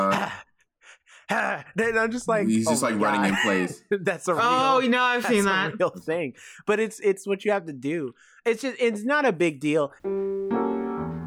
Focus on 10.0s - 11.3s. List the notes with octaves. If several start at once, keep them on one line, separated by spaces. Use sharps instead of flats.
G3
A#3 C#4 F#4 A4
E2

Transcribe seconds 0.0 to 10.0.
uh-huh then I'm just like, he's oh just like my running in place That's a real. oh you know I've that's seen a that. real thing. But it's it's what you have to do. It's just it's not a big deal.